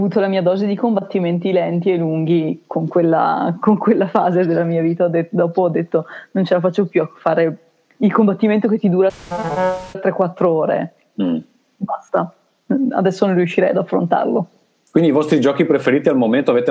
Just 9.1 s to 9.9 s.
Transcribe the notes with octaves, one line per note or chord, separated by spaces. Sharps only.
F3
A3
E3
D3
F#3